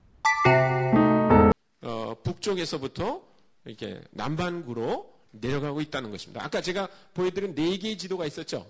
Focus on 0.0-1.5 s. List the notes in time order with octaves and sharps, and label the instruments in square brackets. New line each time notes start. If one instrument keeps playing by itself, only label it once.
[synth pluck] A5 D6 B6
C3 F#4 C7
[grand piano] A3 D#4
E1 G#2 A4